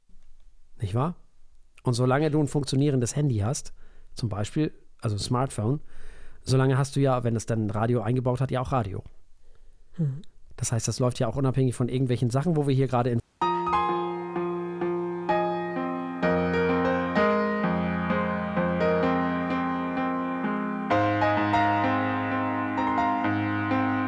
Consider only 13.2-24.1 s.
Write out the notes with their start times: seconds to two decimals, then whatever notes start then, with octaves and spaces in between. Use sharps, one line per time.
13.41 F3 A#5 D#6
13.66 D#6
13.73 G#5 C6
13.89 F3
14.36 F3
14.81 F3
15.29 F3 D#5 G#5
15.76 C4
16.23 F2 A#4 D#5
16.53 A#4
16.69 C4
16.85 C5
17.15 G#3 A#4 D#5
17.63 F2
18.10 G#3 C5
18.56 F2 C5
18.80 A#4 D#5
19.03 C4
19.50 C4
19.97 C4
20.44 G#3
20.90 G#2 C5 F5
21.21 D#5 G#5
21.37 G#2
21.53 F5 A#5
21.84 C4
22.31 C4
22.77 C4 A#5
22.87 C6
22.98 F5 A#5
23.24 G#2
23.71 C4